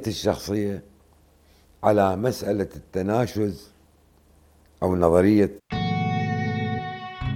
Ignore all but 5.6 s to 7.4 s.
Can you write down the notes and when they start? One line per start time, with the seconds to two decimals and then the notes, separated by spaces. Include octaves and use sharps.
5.72 G#2 B2 D#3 F3 A3 F#4
7.21 G#2 C3